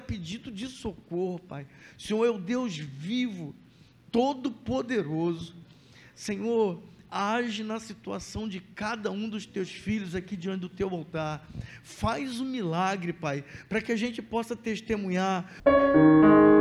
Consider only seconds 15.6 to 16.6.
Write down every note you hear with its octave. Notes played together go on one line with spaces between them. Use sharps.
C#4 C#5
D#3
G#3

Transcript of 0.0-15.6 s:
pedido de socorro, Pai. Senhor é o Deus vivo, todo-poderoso. Senhor, age na situação de cada um dos teus filhos aqui diante do teu altar. Faz um milagre, Pai, para que a gente possa testemunhar,